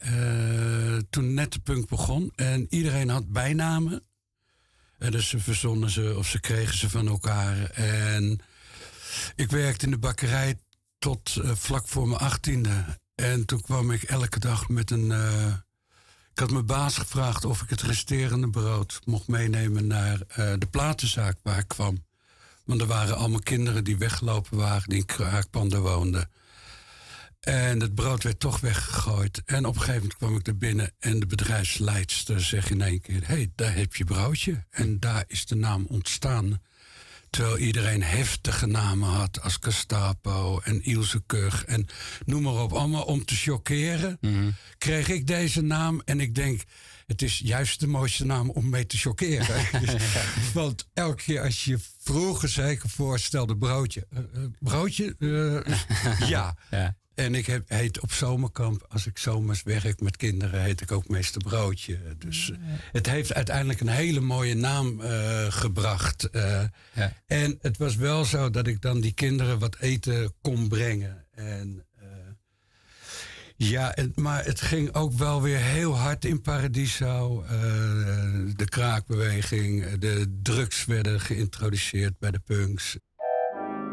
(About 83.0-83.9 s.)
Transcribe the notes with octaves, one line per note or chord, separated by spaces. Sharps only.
B4 D#5 E5 F#5 G5 A5
G#1 D#2 G3